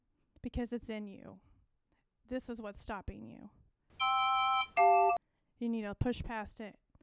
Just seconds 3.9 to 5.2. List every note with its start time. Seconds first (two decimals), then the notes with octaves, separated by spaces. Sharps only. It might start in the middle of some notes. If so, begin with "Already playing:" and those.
4.00 G5 C6 E6
4.77 G4 F5 A5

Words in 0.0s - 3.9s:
Because it's in you. This is what's stopping you.